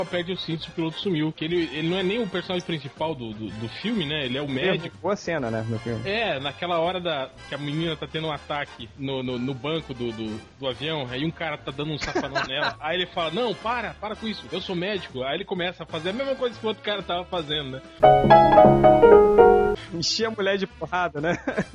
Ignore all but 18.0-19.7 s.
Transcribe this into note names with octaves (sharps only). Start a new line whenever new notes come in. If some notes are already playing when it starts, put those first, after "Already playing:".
C#3 D#5 F#5
C#2
E5 G#5
D#4
G#5
D#5 F#5
C#2
D#4 D#5 F#5
G#3 A#4
G#4
G#3
F#4 A#4
G#3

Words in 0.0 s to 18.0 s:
Aperte o Cinto, o piloto sumiu. Que ele, ele não é nem o personagem principal do, do, do filme, né? Ele é o médico. Boa cena, né, no filme. É, naquela hora da, que a menina tá tendo um ataque no, no, no banco do, do, do, avião, aí um cara tá dando um safanão nela. Aí ele fala, não, para, para com isso, eu sou médico. Aí ele começa a fazer a mesma coisa que o outro cara tava fazendo, né?